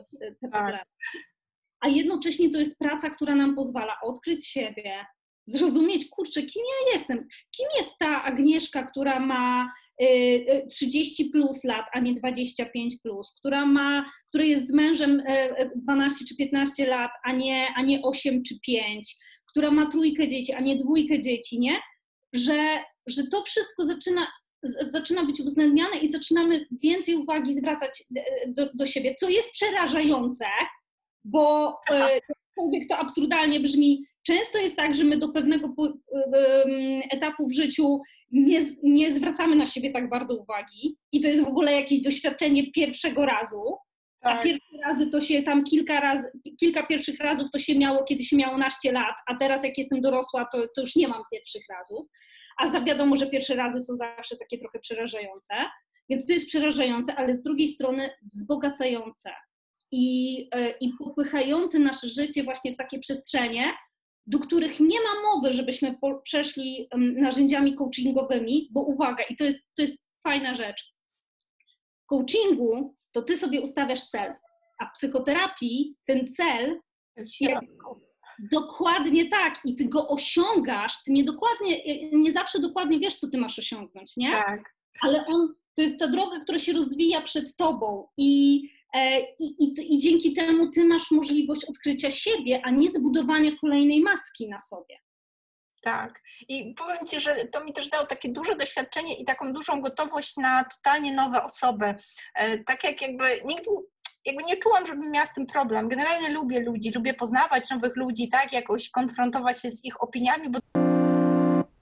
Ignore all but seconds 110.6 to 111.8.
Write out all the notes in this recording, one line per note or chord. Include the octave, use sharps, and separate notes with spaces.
F3 C4 D4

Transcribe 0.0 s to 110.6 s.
te tak. problemy. A jednocześnie to jest praca, która nam pozwala odkryć siebie, zrozumieć, kurczę, kim ja jestem, kim jest ta Agnieszka, która ma 30 y, y, plus lat, a nie 25 plus, która ma, która jest z mężem 12 y, czy 15 lat, a nie, a nie 8 czy 5, która ma trójkę dzieci, a nie dwójkę dzieci, nie? Że, że to wszystko zaczyna, zaczyna być uwzględniane i zaczynamy więcej uwagi zwracać do, do siebie, co jest przerażające, bo to absurdalnie brzmi, Często jest tak, że my do pewnego etapu w życiu nie, nie zwracamy na siebie tak bardzo uwagi i to jest w ogóle jakieś doświadczenie pierwszego razu, tak. a pierwsze razy to się tam kilka razy, kilka pierwszych razów to się miało, kiedy się miało naście lat, a teraz jak jestem dorosła, to, to już nie mam pierwszych razów, a za wiadomo, że pierwsze razy są zawsze takie trochę przerażające, więc to jest przerażające, ale z drugiej strony wzbogacające i, e, i popychające nasze życie właśnie w takie przestrzenie, do których nie ma mowy, żebyśmy przeszli narzędziami coachingowymi, bo uwaga, i to jest, to jest fajna rzecz. W coachingu to ty sobie ustawiasz cel, a w psychoterapii ten cel jest dokładnie tak i ty go osiągasz, ty nie dokładnie, nie zawsze dokładnie wiesz, co ty masz osiągnąć, nie? Tak. Ale on, to jest ta droga, która się rozwija przed tobą i E, I, i, I, dzięki temu ty masz możliwość odkrycia siebie, a nie zbudowania kolejnej maski na sobie. Tak. I powiem Ci, że to mi też dało takie duże doświadczenie i taką dużą gotowość na totalnie nowe osoby. E, tak jak jakby nigdy jakby nie czułam, żebym miała z tym problem. Generalnie lubię ludzi, lubię poznawać nowych ludzi, tak, jakoś konfrontować się z ich opiniami, bo